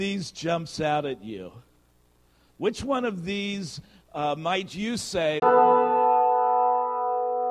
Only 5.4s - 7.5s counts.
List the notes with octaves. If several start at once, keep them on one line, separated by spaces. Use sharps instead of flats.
B3 A4 B4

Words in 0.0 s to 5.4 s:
these jumps out at you? Which one of these uh, might you say,